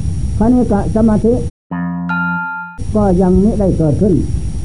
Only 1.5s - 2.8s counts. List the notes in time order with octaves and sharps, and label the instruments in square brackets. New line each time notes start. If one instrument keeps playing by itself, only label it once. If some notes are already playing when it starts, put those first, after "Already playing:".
[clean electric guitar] F2
[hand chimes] A5 F6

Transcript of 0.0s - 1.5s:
คณิกะสมาธิ